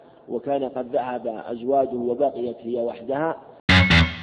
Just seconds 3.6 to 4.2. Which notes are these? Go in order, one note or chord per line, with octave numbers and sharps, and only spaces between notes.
F#2
E2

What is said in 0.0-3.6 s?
وكان قد ذهب أزواجه وبقيت هي وحدها